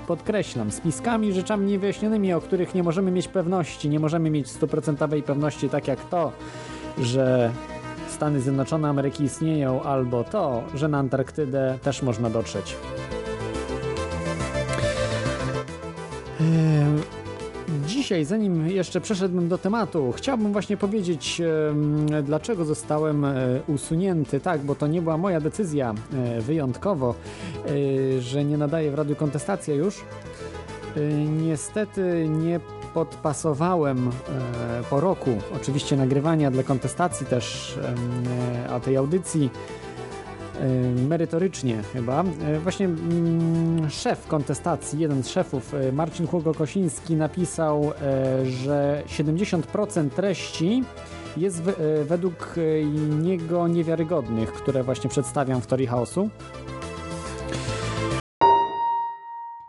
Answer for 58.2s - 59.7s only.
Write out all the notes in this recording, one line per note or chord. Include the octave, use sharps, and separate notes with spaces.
A#5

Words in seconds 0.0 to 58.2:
Podkreślam, spiskami i rzeczami niewyjaśnionymi, o których nie możemy mieć pewności. Nie możemy mieć stuprocentowej pewności, tak jak to, że Stany Zjednoczone Ameryki istnieją, albo to, że na Antarktydę też można dotrzeć. Dzisiaj, zanim jeszcze przeszedłbym do tematu, chciałbym właśnie powiedzieć, dlaczego zostałem e, usunięty. Tak, bo to nie była moja decyzja e, wyjątkowo, e, że nie nadaję w radiu kontestacja już. Niestety nie podpasowałem po roku, oczywiście nagrywania dla kontestacji też, a tej audycji merytorycznie chyba. E, Właśnie mm, szef kontestacji, jeden z szefów, e, Marcin Hugo-Kosiński napisał, że 70% treści jest według niego niewiarygodnych, które właśnie przedstawiam w Teorii Chaosu.